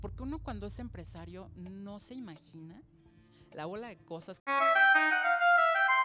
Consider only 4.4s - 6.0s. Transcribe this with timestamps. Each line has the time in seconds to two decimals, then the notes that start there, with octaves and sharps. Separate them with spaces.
4.47 C#4
4.60 E5
4.76 G5
4.95 D#4
5.11 F#5
5.24 F5
5.40 F5
5.58 E5
5.75 G5
5.89 C6